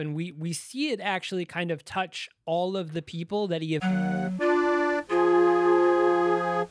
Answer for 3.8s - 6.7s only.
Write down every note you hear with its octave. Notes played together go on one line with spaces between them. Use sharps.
D#2 F#3 F#5
D4 F4 D5
F3 F4 G#4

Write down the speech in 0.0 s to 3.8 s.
And we we see it actually kind of touch all of the people that he